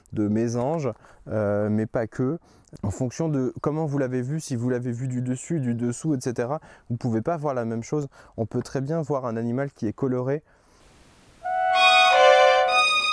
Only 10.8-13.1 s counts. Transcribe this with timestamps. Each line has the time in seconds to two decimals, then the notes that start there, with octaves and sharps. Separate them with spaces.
11.44 E5 F#5
11.75 C#6 D#6
12.15 C5 D5
12.71 D#6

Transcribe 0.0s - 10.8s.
mésanges, euh, mais pas que. En fonction de comment vous l'avez vu, si vous l'avez vu du dessus, du dessous, etc. Vous ne pouvez pas voir la même chose. On peut très bien voir un animal qui est coloré